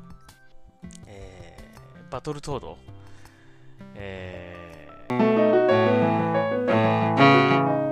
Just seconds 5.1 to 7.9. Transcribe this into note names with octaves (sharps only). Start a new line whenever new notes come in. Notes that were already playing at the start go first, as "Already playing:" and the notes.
Already playing: B2
A3
D#4
F#4
A2 C#5
B3
E3
E3
C#5
B3
A2 C#5
E3
E3
C#3 B3
F#4
E3
D#4